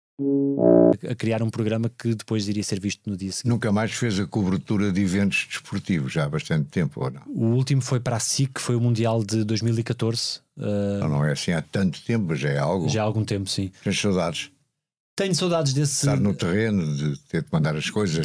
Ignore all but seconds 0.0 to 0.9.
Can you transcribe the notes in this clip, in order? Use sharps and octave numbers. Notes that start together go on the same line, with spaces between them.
C#3
A#1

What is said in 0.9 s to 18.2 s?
a, a, criar um programa que depois iria ser visto no dia seguinte. Nunca mais fez a cobertura de eventos desportivos, já há bastante tempo, ou não? O último foi para a SIC, foi o Mundial de 2014. Uh, não, não é assim há tanto tempo, já é algo. Já há algum tempo, sim. Tens saudades? Tenho saudades desse. Estar no terreno, de ter de mandar as coisas.